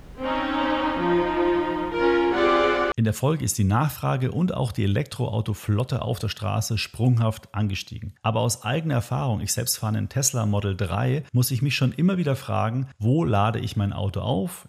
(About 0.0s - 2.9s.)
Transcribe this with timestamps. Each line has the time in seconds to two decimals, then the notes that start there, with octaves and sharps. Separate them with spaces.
0.19 C4 C#4 D#4
0.98 F3 D#4
1.93 C#4 F4 A#4
2.32 C4 F4 G4 G#4 D5 F#5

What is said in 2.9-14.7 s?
In der Folge ist die Nachfrage und auch die Elektroautoflotte auf der Straße sprunghaft angestiegen. Aber aus eigener Erfahrung, ich selbst fahre einen Tesla Tesla Model 3 muss ich mich schon immer wieder fragen, wo lade ich mein Auto auf?